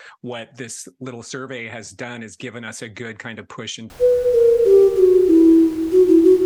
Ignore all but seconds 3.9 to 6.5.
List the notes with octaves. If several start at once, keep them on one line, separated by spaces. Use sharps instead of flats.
B4
A#4
G4
G4
F#4
E4
F#4
E4
F#4